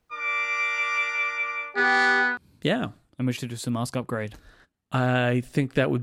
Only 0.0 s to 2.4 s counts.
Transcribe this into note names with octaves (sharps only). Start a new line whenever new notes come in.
D4 A#4 D6
B3 G4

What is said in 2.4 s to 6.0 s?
Yeah, And we should do some Ask Upgrade. I think that would